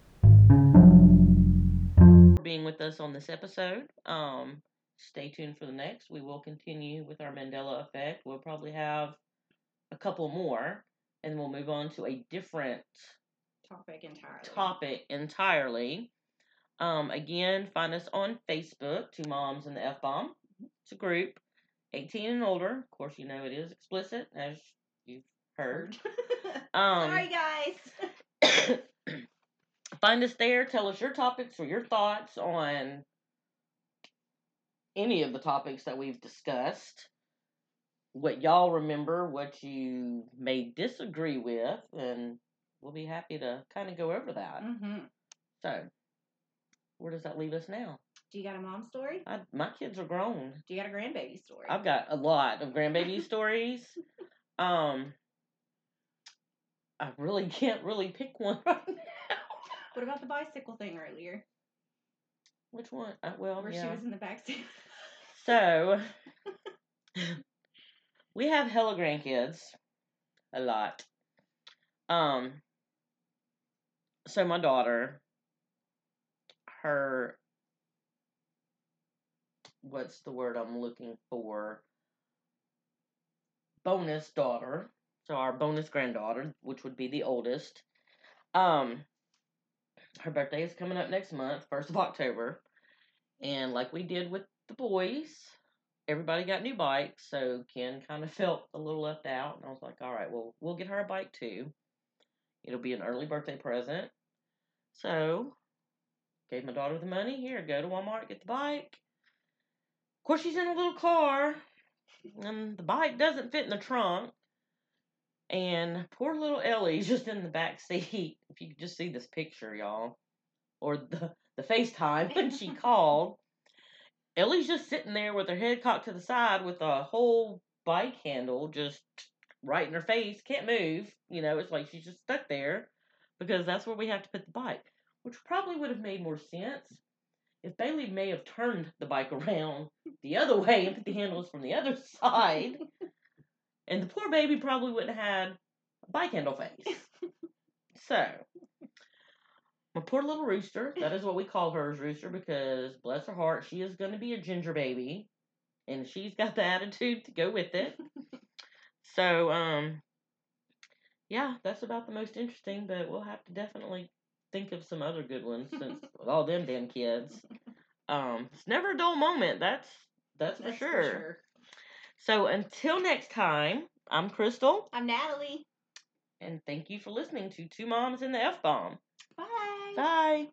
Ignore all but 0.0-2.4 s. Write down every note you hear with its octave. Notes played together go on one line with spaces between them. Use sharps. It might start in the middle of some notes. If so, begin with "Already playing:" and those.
G#1
C#3
F1 F3 F#3 D4
F2 F3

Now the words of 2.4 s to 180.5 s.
being with us on this episode. Um, stay tuned for the next. We will continue with our Mandela effect. We'll probably have a couple more, and we'll move on to a different Topic entirely. topic entirely. Um, again, find us on Facebook, Two Moms and the F Bomb. It's a group, 18 and older. Of course, you know it is explicit, as you've heard. Um, Sorry, guys. find us there. Tell us your topics or your thoughts on any of the topics that we've discussed. What y'all remember, what you may disagree with, and we'll be happy to kind of go over that. hmm So, where does that leave us now? Do you got a mom story? I, my kids are grown. Do you got a grandbaby story? I've got a lot of grandbaby stories. Um, I really can't really pick one right now. what about the bicycle thing earlier, Which one? Uh, well, where yeah. she was in the back seat? So, we have hella grandkids. A lot. Um, so my daughter, her, what's the word I'm looking for? Bonus daughter. So our bonus granddaughter, which would be the oldest. Um, her birthday is coming up next month, first of October. And like we did with the boys, everybody got new bikes, so Ken kind of felt a little left out, and I was like, all right, well, we'll get her a bike too. It'll be an early birthday present. So, gave my daughter the money. Here, go to Walmart, get the bike. Of course, she's in a little car, and the bike doesn't fit in the trunk. And poor little Ellie's just in the back seat. If you could just see this picture, y'all, or the the FaceTime when she called. Ellie's just sitting there with her head cocked to the side with a whole bike handle just right in her face. Can't move. You know, it's like she's just stuck there because that's where we have to put the bike, which probably would have made more sense if Bailey may have turned the bike around the other way and put the handles from the other side. And the poor baby probably wouldn't have had a bike handle face. so, my poor little rooster, that is what we call her as rooster because bless her heart, she is going to be a ginger baby and she's got the attitude to go with it. so, um yeah, that's about the most interesting, but we'll have to definitely think of some other good ones since with all them damn kids. Um it's never a dull moment, that's that's, That's for, sure. for sure. So until next time, I'm Crystal I'm Natalie. and thank you for listening to Two Moms in the F Bomb. Bye. Bye.